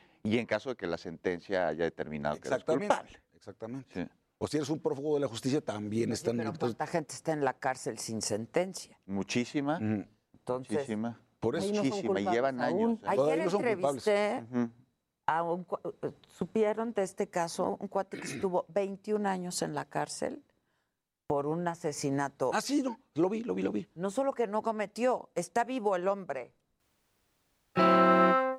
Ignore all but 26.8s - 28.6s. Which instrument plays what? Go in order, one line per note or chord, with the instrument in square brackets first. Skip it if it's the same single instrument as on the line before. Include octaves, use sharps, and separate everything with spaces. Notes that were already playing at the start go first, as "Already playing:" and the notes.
[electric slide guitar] F#3 E4 [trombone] C4 [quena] E6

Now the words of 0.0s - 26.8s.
Y en caso de que la sentencia haya determinado que eres Exactamente. culpable. Exactamente. O si eres un prófugo de la justicia, también están Pero limitados. ¿cuánta gente está en la cárcel sin sentencia? Muchísima. Entonces, muchísima. Por eso. No muchísima. Y llevan aún. años. ¿eh? Ayer Todavía no a un... cua- ¿Supieron de este caso? Un cuate que estuvo 21 años en la cárcel por un asesinato. Ah, sí, no, lo vi, lo vi, lo vi. No solo que no cometió, está vivo el hombre.